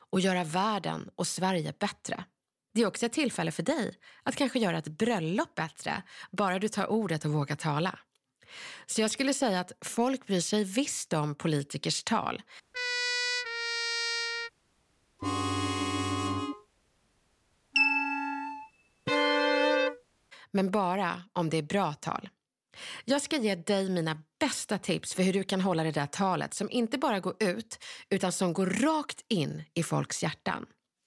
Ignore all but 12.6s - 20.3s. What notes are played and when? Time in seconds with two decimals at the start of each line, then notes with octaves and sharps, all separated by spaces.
12.76 B4
13.46 A#4
15.22 G2 C#4 D4 F#4 G#4 C6
17.76 C#4 A5 E7
19.09 D4 B4 C5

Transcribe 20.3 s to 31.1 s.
men bara om det är bra tal. Jag ska ge dig mina bästa tips för hur du kan hålla det där talet som inte bara går ut utan som går rakt in i folks hjärtan.